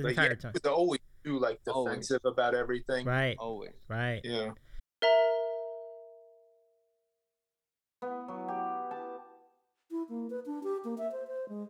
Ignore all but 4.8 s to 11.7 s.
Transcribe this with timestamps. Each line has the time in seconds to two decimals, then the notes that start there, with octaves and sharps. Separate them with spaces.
5.02 A#4 E5 A#5
8.02 B3
8.28 F#3
8.48 G4
8.91 A5
9.91 E4
10.09 A#3
10.30 B4
10.46 D4
10.63 G4
10.85 A#3
10.98 E5
11.12 C5
11.27 C5
11.49 G#3